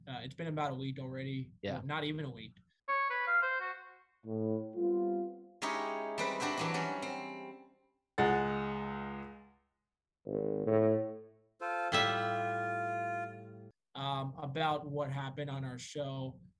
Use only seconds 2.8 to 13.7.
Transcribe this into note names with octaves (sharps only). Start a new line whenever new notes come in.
C#5
B4
F5
C5
F#4
A2
G3 B3 C4 F4
G#3 C#4 D#4 E4 G4 C#5
G3 C4 B4
G3 D4 F#4 C5 E5
E3 F#3 D4
F#3 G3 C#4
C4
C#2 G#3 F#5 A6
G#1
A2
F4 A4 C5
A2 G3 F4 E5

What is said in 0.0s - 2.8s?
Uh, it's been about a week already. Yeah, not even a week.